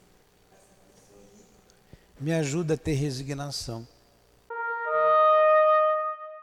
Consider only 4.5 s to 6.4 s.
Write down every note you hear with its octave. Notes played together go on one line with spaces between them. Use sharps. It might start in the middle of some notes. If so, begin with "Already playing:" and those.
Already playing: A#4
D#5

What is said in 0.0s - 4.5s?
Me ajuda a ter resignação.